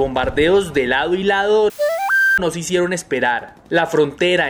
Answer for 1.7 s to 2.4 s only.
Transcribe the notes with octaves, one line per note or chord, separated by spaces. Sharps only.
D5
E5
G5
G6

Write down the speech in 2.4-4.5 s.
nos hicieron esperar. La frontera